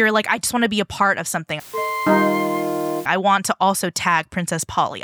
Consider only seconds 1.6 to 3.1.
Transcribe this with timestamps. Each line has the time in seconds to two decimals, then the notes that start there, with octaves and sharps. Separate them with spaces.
1.74 A4 D#5 C6
2.07 D#3 G3 D#4 F4 G4